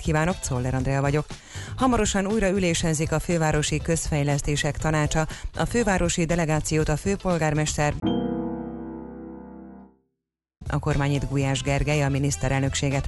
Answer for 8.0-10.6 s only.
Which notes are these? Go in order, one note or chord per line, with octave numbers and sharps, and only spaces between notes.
C2 E3 A#3 B3 G7